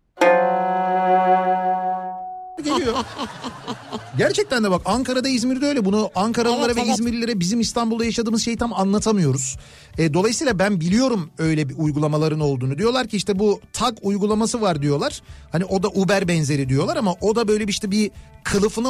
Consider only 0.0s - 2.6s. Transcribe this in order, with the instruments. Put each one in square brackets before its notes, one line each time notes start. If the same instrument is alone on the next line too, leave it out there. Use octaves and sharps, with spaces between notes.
[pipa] F3 [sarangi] F#3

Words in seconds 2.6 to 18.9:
geliyor. Gerçekten de bak Ankara'da İzmir'de öyle bunu Ankaralılara Evet, ve evet. İzmirlilere bizim İstanbul'da yaşadığımız şeyi tam anlatamıyoruz. E, dolayısıyla ben biliyorum öyle bir uygulamaların olduğunu. Diyorlar ki işte bu tag uygulaması var diyorlar. Hani o da Uber benzeri diyorlar ama o da böyle bir işte bir kılıfına